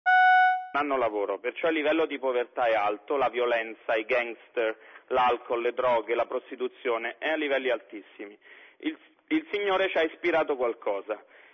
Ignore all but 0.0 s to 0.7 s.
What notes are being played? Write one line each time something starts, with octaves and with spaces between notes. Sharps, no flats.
F#5